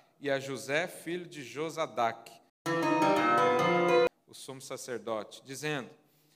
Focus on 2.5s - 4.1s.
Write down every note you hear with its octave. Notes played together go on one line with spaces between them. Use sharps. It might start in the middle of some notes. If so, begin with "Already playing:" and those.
E3
D#4
G3
A#2
B3
F3
B4